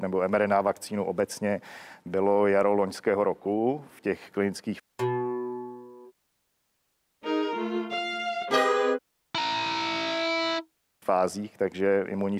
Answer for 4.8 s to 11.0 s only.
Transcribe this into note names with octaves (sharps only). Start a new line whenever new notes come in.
B2
D#4 G#4 A#4
A3 F4
F5
C4 G4 G#4 B4 D#5
E4 A#5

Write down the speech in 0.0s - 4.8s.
nebo mRNA vakcínu obecně, bylo jaro loňského roku v těch klinických